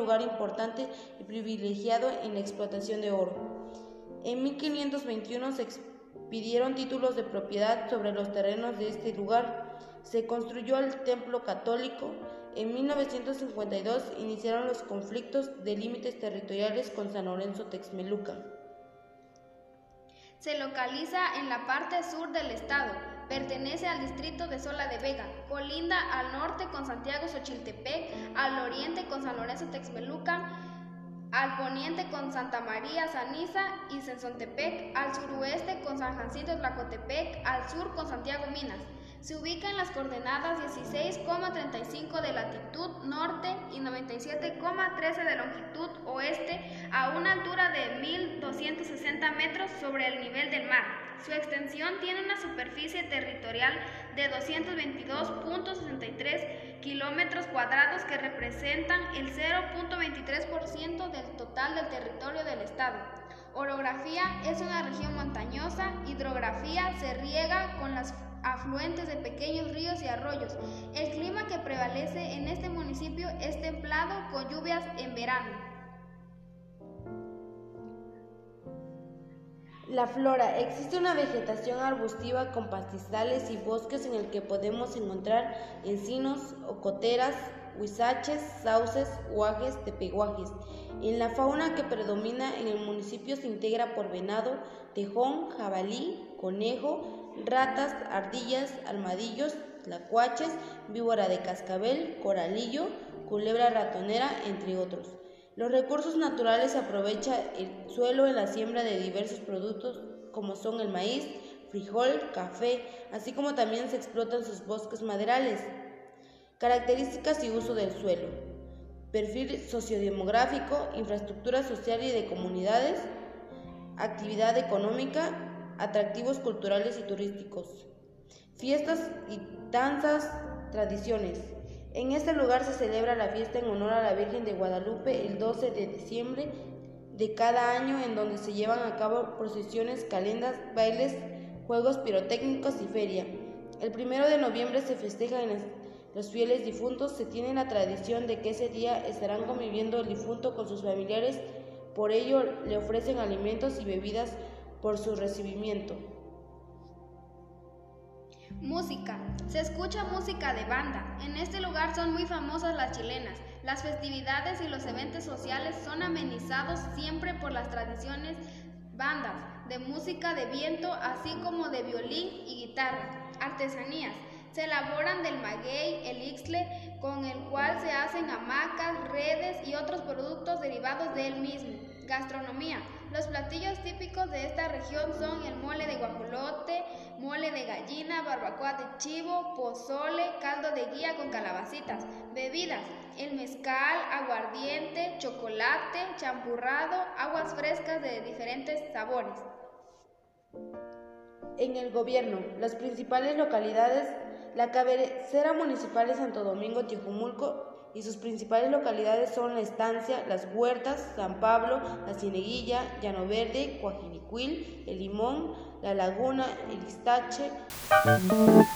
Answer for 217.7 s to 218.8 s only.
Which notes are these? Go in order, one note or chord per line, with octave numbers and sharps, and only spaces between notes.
D#5 G5 D6 F#6
A2 A3 D5 F#5 G6
F#3
A3 D#5
F3 A3 D4 E4 G4 G#4
A5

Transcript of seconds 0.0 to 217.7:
lugar importante y privilegiado en la explotación de oro. En 1521 se expidieron títulos de propiedad sobre los terrenos de este lugar. Se construyó el templo católico. En 1952 iniciaron los conflictos de límites territoriales con San Lorenzo Texmeluca. Se localiza en la parte sur del estado, Pertenece al distrito de Sola de Vega. Colinda al norte con Santiago Xochiltepec, al oriente con San Lorenzo Texmeluca, al poniente con Santa María Saniza y Sensontepec, al suroeste con San Jacinto Tlacotepec, al sur con Santiago Minas. Se ubica en las coordenadas 16,35 de latitud norte y 97,13 de longitud oeste a una altura de 1.260 metros sobre el nivel del mar. Su extensión tiene una superficie territorial de 222.63 kilómetros cuadrados que representan el 0.23% del total del territorio del estado. Orografía es una región montañosa, hidrografía se riega con las afluentes de pequeños ríos y arroyos. El clima que prevalece en este municipio es templado con lluvias en verano. La flora. Existe una vegetación arbustiva con pastizales y bosques en el que podemos encontrar encinos, ocoteras, huizaches, sauces, huajes, tepehuajes. En la fauna que predomina en el municipio se integra por venado, tejón, jabalí, conejo, ratas, ardillas, armadillos, tlacuaches, víbora de cascabel, coralillo, culebra ratonera, entre otros. Los recursos naturales se aprovecha el suelo en la siembra de diversos productos como son el maíz, frijol, café, así como también se explotan sus bosques maderales. Características y uso del suelo. Perfil sociodemográfico, infraestructura social y de comunidades, actividad económica, atractivos culturales y turísticos, fiestas y danzas, tradiciones. En este lugar se celebra la fiesta en honor a la Virgen de Guadalupe el 12 de diciembre de cada año en donde se llevan a cabo procesiones, calendas, bailes, juegos pirotécnicos y feria. El primero de noviembre se festeja en los fieles difuntos. Se tiene la tradición de que ese día estarán conviviendo el difunto con sus familiares, por ello le ofrecen alimentos y bebidas por su recibimiento. Música. Se escucha música de banda. En este lugar son muy famosas las chilenas. Las festividades y los eventos sociales son amenizados siempre por las tradiciones bandas de música de viento, así como de violín y guitarra. Artesanías. Se elaboran del maguey, el ixtle, con el cual se hacen hamacas, redes y otros productos derivados de él mismo. Gastronomía. Los platillos típicos de esta región son el mole de guajolote, mole de gallina, barbacoa de chivo, pozole, caldo de guía con calabacitas. Bebidas. El mezcal, aguardiente, chocolate, champurrado, aguas frescas de diferentes sabores. En el gobierno, las principales localidades, la cabecera municipal de Santo Domingo, Tijumulco, y sus principales localidades son La Estancia, Las Huertas, San Pablo, La Cineguilla, Llano Verde, Coajinicuil, El Limón, La Laguna, El Istache.